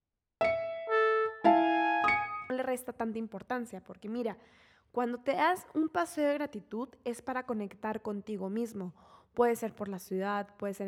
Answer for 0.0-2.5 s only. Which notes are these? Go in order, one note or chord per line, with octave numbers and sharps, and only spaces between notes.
E5 C#7
A4
E4 F5 G#5 A5
D#6 C#7